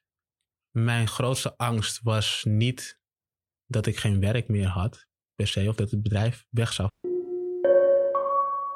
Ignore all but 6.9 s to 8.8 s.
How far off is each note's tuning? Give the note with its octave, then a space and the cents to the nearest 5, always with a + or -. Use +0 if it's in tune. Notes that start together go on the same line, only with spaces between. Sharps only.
F4 +45
C#5 +0
C#6 +20